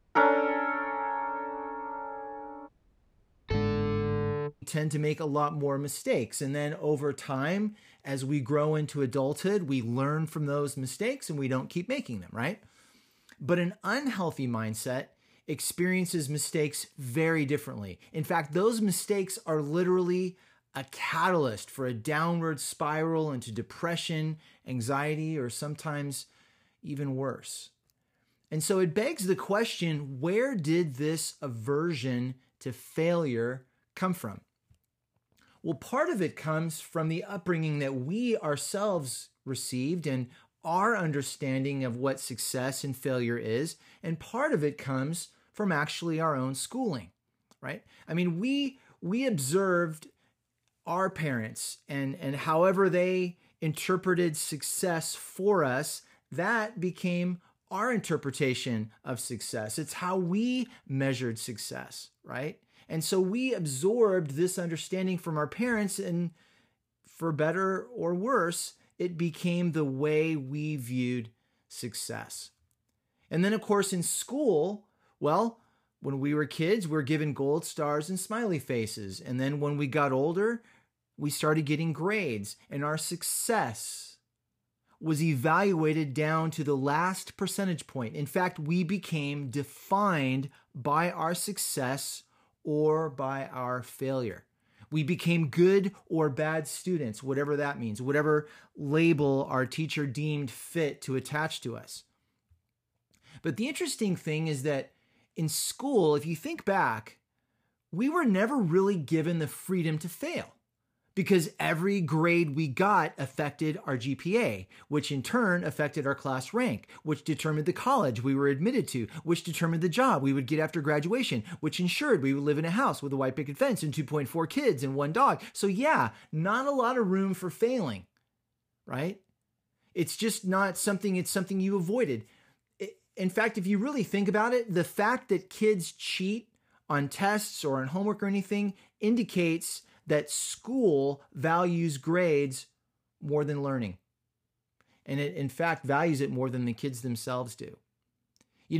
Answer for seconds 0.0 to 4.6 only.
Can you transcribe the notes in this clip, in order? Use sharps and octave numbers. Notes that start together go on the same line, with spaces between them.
C#4 D4 A4 A#4
G1 G#2 D3 A4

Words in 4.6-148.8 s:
tend to make a lot more mistakes. And then over time, as we grow into adulthood, we learn from those mistakes and we don't keep making them, right? But an unhealthy mindset experiences mistakes very differently. In fact, those mistakes are literally a catalyst for a downward spiral into depression, anxiety, or sometimes even worse. And so it begs the question where did this aversion to failure come from? Well, part of it comes from the upbringing that we ourselves received and our understanding of what success and failure is. And part of it comes from actually our own schooling, right? I mean, we we observed our parents and and however they interpreted success for us, that became our interpretation of success. It's how we measured success, right? And so we absorbed this understanding from our parents and for better or worse, it became the way we viewed success. And then of course in school, well, when we were kids, we were given gold stars and smiley faces. And then when we got older, we started getting grades, and our success was evaluated down to the last percentage point. In fact, we became defined by our success or by our failure. We became good or bad students, whatever that means, whatever label our teacher deemed fit to attach to us. But the interesting thing is that in school, if you think back, we were never really given the freedom to fail because every grade we got affected our GPA, which in turn affected our class rank, which determined the college we were admitted to, which determined the job we would get after graduation, which ensured we would live in a house with a white picket fence and 2.4 kids and one dog. So, yeah, not a lot of room for failing, right? It's just not something, it's something you avoided in fact, if you really think about it, the fact that kids cheat on tests or on homework or anything indicates that school values grades more than learning. And it, in fact, values it more than the kids themselves do. You